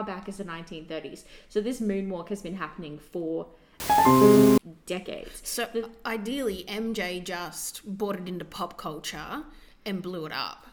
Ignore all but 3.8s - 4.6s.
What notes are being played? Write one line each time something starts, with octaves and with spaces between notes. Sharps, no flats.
G#5
A5
C3 C6
G#3
C3